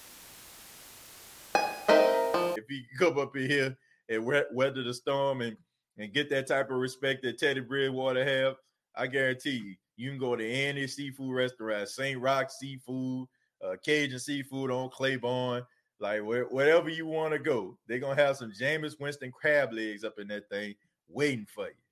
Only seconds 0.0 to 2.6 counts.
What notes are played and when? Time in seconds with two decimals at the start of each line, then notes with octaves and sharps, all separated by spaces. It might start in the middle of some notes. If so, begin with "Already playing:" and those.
1.55 G#5
1.88 C4 D#4 A#4 D#5 E5
2.34 F3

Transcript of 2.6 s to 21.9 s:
If he come up in here and weather the storm and and get that type of respect that Teddy Bridgewater have, I guarantee you, you can go to any seafood restaurant, St. Roch Seafood, uh, Cajun Seafood on Claiborne, like where, wherever you want to go, they're gonna have some Jameis Winston crab legs up in that thing waiting for you.